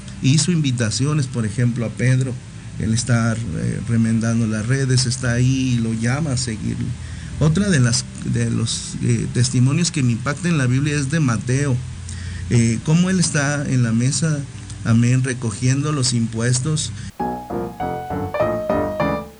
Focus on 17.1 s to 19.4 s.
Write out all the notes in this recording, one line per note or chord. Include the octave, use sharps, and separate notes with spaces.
B1 B2 F#3 G#5
C2 A#2 F3 A#3
F1 F2 C3 F#5
G1 F#2 D3
D5
A#1 A2 F3 D#5
G1 G2 D3 G3 D#5
D2 C#3 E3 G#3 D5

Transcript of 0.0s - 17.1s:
hizo invitaciones, por ejemplo, a Pedro él está eh, remendando las redes, está ahí y lo llama a seguirle. Otra de, las, de los eh, testimonios que me impacta en la Biblia es de Mateo. Eh, cómo él está en la mesa, amén, recogiendo los impuestos